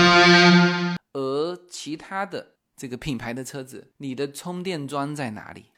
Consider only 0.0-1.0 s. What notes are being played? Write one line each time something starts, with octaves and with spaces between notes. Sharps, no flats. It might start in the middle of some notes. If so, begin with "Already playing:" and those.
Already playing: F3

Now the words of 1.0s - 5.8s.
而其他的这个品牌的车子，你的充电桩在哪里？